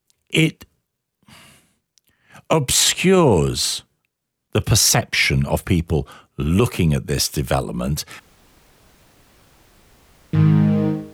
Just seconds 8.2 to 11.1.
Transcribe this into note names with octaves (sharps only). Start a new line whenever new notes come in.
G#2 D#3